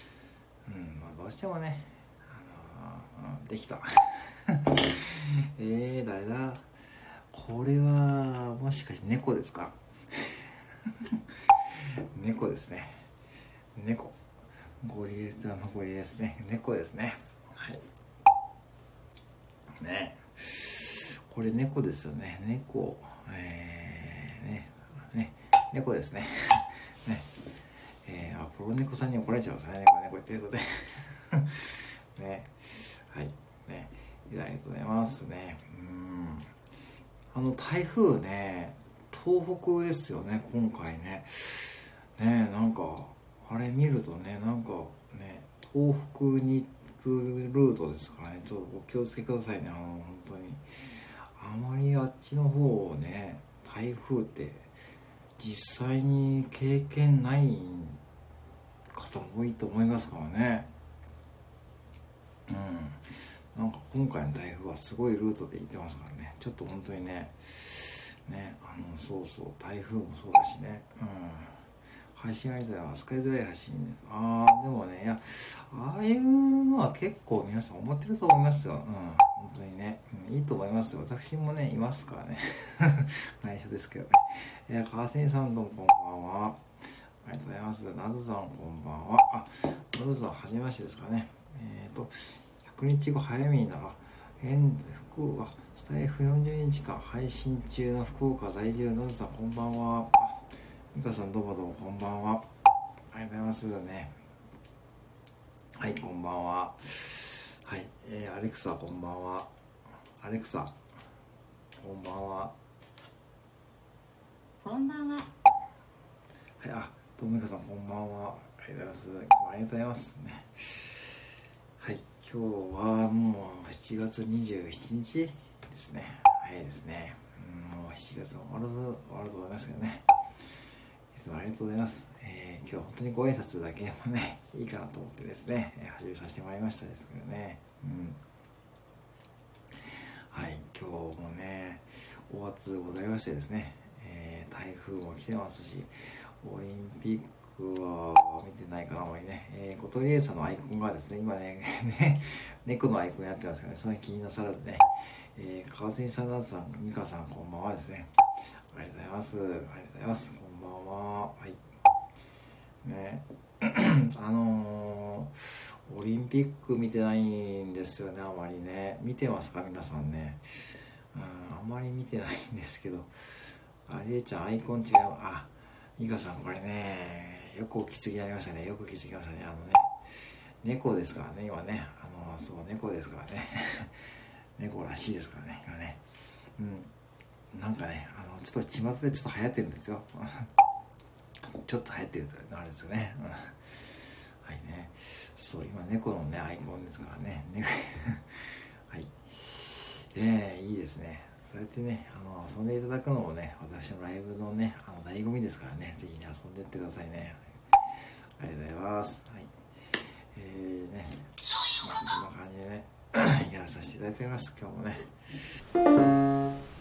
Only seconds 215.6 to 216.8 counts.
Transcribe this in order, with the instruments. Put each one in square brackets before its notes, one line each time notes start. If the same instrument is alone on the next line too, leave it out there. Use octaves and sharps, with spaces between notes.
[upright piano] F4
D4
C#3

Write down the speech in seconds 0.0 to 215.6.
うん、まあどうしてもね、あのー、できた。えー、誰だ？これは、もしかして猫ですか？猫ですね。猫。ゴリエスタのゴリですね。猫ですね。はい。ねこれ猫ですよね。猫。えー、ね。ね。猫ですね。ね。えー、あ、プロ猫さんに怒られちゃうんですね。猫、猫言ってるとね。ね。はい。ね。ありがとうございますね。うん。あの、台風ね、東北ですよね、今回ね。ねなんか、あれ見るとね、なんかね、東北に行くルートですからね、ちょっとお気をつけくださいね、あの、本当に。あまりあっちの方をね、台風って実際に経験ない方も多いと思いますからね。うん。なんか今回の台風はすごいルートで行ってますからね。ちょっと本当にねねあのそうそう台風もそうだしね。うん。配信相手は扱いづらい配信。ああでもねいやああいうのは結構皆さん思ってると思いますよ。うん。本当にね、うん、いいと思いますよ。私もねいますからね。内緒ですけどね。いや川瀬さんどうもこんばんは。ありがとうございます。なずさんこんばんは。あ、なずさんはじめましてですかね。えっ、ー、と、100日後早めになら、現在、福岡、スタイフ40日間配信中の福岡在住のずさん、こんばんは。美香さん、どうもどうも、こんばんは。ありがとうございますね。はい、こんばんは。はい、えー、アレクサ、こんばんは。アレクサ、こんばんは。こんばんは。はい、あ、ともみかさん、こんばんは。ありがとうございます。ありがとうございますね。今日はもう7月27日 ですね。早いですね。もう7月終わるぞ、終わると思いますけどね。いつもありがとうございます。えー、今日本当にご挨拶だけでもね、 いいかなと思ってですね、えー、始めさせてもらいましたですけどね。うん。はい、今日もね、お暑ございましてですね、えー、台風も来てますし、オリンピックク僕は見てないかな、あまりね。えー、コトリエーサのアイコンがですね、今ね、ね、猫のアイコンやってますからね、それ気になさらずね、えー、川瀬さん、さん、美香さん、こんばんはですね。ありがとうございます。ありがとうございます。こんばんは。はい。ね、あのー、オリンピック見てないんですよね、あまりね。見てますか、皆さんね。うん、あんまり見てないんですけど。あ、りえちゃん、アイコン違う。あ、美香さん、これね、よく気づきありましたね。よく気づきましたね。あのね、猫ですからね、今ね。あの、そう、猫ですからね。猫らしいですからね、今ね。うん。なんかね、あの、ちょっと巷でちょっと流行ってるんですよ。ちょっと流行ってるとあれですよね。はいね。そう、今猫のね、アイコンですからね。猫はい。ええー、いいですね。そうやってね、あの、遊んでいただくのもね、私のライブのね、あの、醍醐味ですからね、ぜひね、遊んでってくださいね。ありがとうございます。はい。えーね、まあ、そんな感じでね、やらさせていただいております、今日もね。